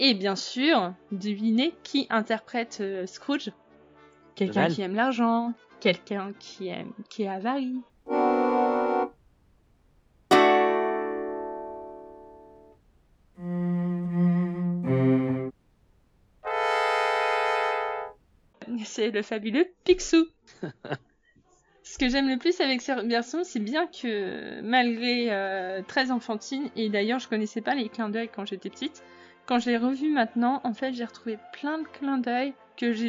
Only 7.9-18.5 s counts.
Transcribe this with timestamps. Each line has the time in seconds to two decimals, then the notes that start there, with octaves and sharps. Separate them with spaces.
8.09 B3 C4 D4 F#4 A#4
10.31 A3 D4 E4 F#4
13.41 F3
14.09 F3
14.84 C3
16.46 G#4 A4 B4 D#5 F5 G5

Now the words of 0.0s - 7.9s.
Et bien sûr, devinez qui interprète euh, Scrooge? Quelqu'un qui aime l'argent, quelqu'un qui aime, qui est avare.